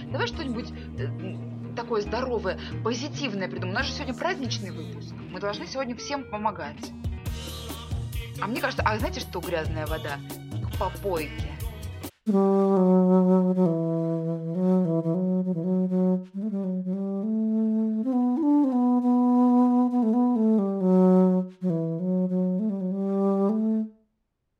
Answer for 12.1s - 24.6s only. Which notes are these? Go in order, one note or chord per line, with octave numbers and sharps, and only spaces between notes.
A3
G3
F#3
F#3
E3
F#3
E3
E3
F#3
F#3
E3
F#3
F#3
G3
A3
G3
F#3
F#3
G3
A3
C4
B3
E4
D4
C4
B3
B3
B3
A3
B3
A3
G3
F#3
F#3
E3
F#3
F#3
A3
G3
F#3
G3
A3